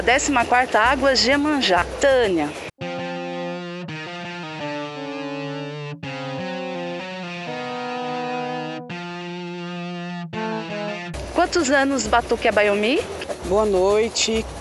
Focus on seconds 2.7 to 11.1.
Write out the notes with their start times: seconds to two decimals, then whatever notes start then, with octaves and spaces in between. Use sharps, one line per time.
2.81 F3 C4
2.99 F3
3.89 D#3
4.06 F3
4.25 F3
4.43 D#3
4.60 D3 D4
4.96 C#4
6.04 C#3 C4
6.40 F#3
6.75 F3
6.99 F#3
7.23 F3
7.47 D#3 B3
8.91 F3
10.34 F3 A3
10.52 E3
10.69 E3 G#3
10.88 F3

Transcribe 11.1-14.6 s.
quantos anos Batuque Abaiomi? Boa noite,